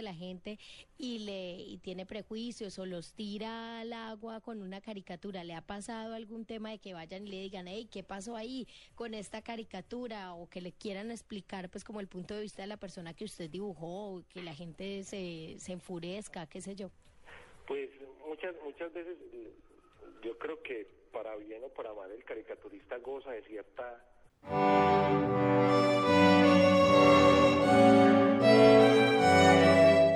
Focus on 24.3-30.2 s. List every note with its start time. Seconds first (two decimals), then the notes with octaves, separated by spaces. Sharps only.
24.48 E2 D3 G3 B3 D4
25.26 B2 G3 D4
25.66 D5
26.05 G2 F#3 B3 D4 B4
26.45 C#5
26.84 E2 B2 G3 D4
27.63 A2 G3 C#4 F#5
28.42 B2 A3 C#4 E5
28.81 G5
29.20 F#2 E3 G3 C#4 F#5
29.60 E5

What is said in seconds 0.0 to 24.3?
la gente y le y tiene prejuicios o los tira al agua con una caricatura. ¿Le ha pasado algún tema de que vayan y le digan, hey, ¿qué pasó ahí con esta caricatura? O que le quieran explicar, pues, como el punto de vista de la persona que usted dibujó, que la gente se, se enfurezca, qué sé yo. Pues muchas muchas veces eh, yo creo que para bien o para mal el caricaturista goza de cierta